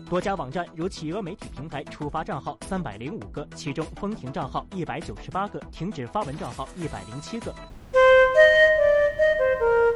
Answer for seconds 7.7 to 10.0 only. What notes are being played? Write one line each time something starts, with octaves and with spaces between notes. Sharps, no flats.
C5
D#5
D5
D#5
C5
A#4